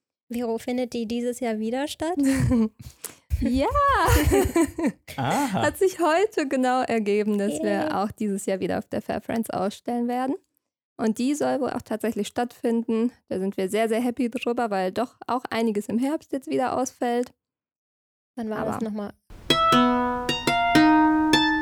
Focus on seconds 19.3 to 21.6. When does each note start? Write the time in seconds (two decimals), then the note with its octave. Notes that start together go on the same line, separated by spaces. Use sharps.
19.50 E5
19.72 B3
20.29 A#5
20.47 F5
20.75 D#4
21.33 A5